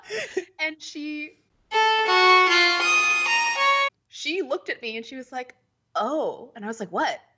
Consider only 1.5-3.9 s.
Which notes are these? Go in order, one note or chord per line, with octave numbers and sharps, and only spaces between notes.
A4
F#4
F4
D#6
A#5
C#5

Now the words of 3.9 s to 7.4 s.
she looked at me and she was like, oh. And I was like, what?